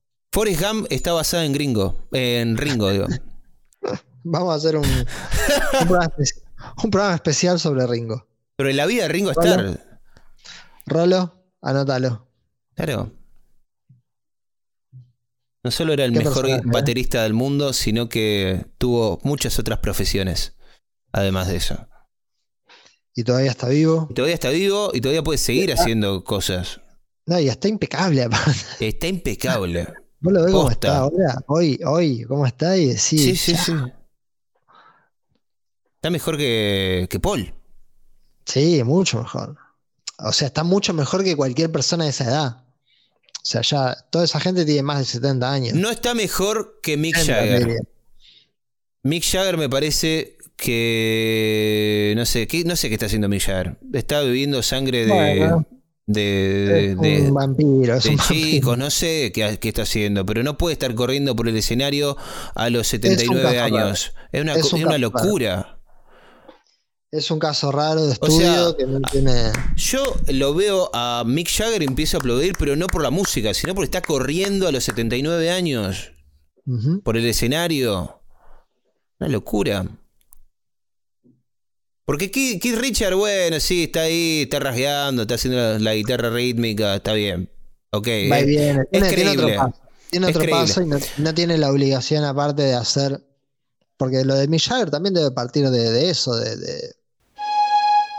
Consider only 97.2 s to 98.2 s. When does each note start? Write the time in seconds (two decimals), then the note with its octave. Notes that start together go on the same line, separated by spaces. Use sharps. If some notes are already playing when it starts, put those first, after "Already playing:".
97.41 G#5